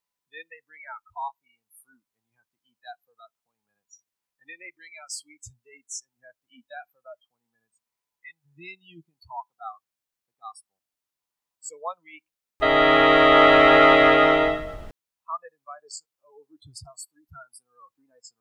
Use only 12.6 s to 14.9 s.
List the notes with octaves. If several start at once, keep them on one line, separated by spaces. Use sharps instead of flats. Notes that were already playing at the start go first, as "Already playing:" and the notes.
D#3 C#4 G#4 A#4 D#5 E5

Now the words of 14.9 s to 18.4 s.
Hamid invited us over to his house three times in a row, three nights in